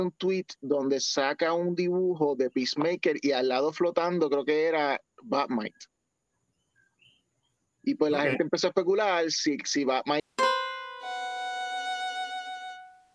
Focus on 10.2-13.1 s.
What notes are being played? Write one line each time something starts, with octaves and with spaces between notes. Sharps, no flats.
B4 C5
F#5